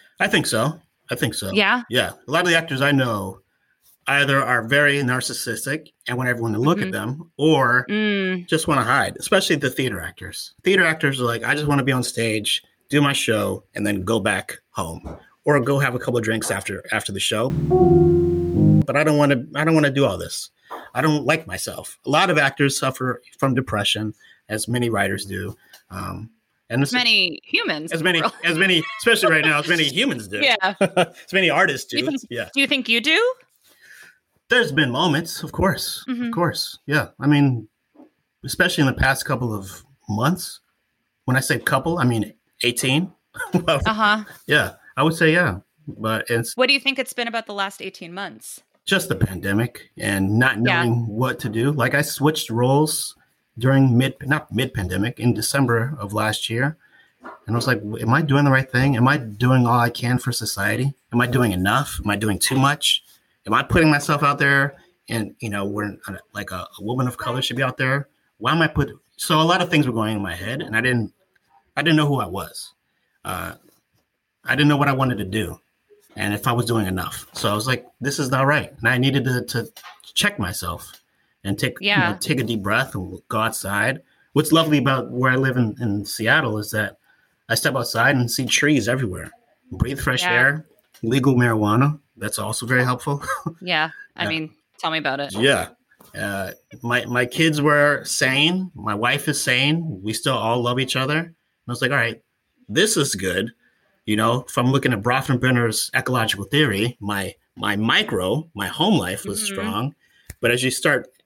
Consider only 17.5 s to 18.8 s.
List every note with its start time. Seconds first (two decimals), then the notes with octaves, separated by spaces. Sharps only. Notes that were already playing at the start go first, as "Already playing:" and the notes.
Already playing: D#2 C#3 F3
17.71 F#4
17.79 F2 D#3 F4
18.54 G#2 D#3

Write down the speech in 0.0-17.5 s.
I think so. I think so. Yeah. Yeah. A lot of the actors I know either are very narcissistic and want everyone to look mm-hmm. at them or mm. just want to hide, especially the theater actors. Theater actors are like, I just want to be on stage, do my show, and then go back home or go have a couple of drinks after after the show.